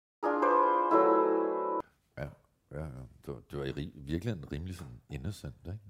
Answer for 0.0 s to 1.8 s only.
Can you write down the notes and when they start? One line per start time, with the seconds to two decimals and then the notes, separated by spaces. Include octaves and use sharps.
0.23 D4 F4 G#4 A#4
0.42 B4 C5 D5 D6
0.90 F#3 A3 E4 G#5